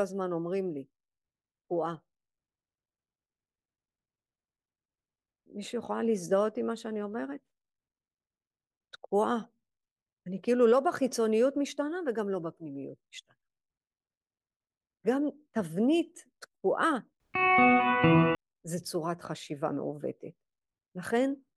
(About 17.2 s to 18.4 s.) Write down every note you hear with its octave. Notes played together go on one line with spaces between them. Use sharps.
F#4
B3
B4
E3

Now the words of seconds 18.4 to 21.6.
זה צורת חשיבה מעוותת. לכן,